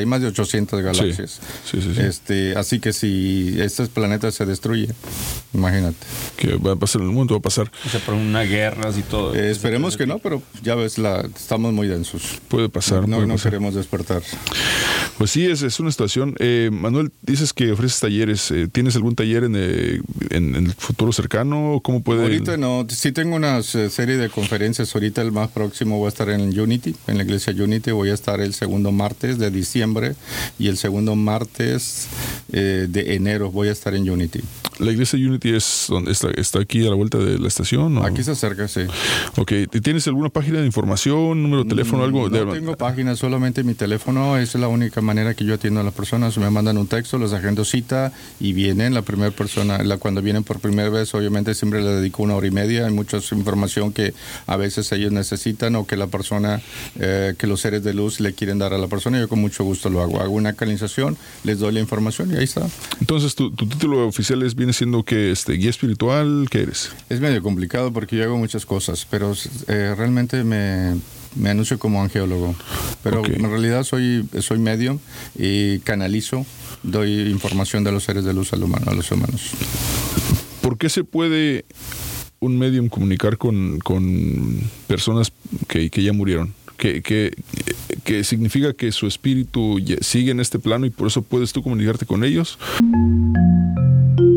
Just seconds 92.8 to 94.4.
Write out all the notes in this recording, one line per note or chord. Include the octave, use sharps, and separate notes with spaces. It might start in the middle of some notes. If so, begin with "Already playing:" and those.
Already playing: A#3
F2
F3
C3
F4